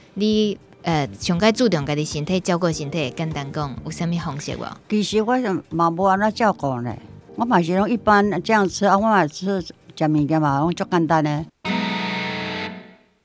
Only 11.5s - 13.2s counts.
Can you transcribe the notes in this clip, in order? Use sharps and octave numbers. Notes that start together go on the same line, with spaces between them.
F#3 G#3 A3 B3 D#4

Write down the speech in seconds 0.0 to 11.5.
你？呃，上该注重家己身体，照顾身体，简单讲，有啥物方式无？其实我想嘛无安怎照顾呢，我嘛是拢一般这样吃啊，我嘛吃食物件嘛，拢足简单呢。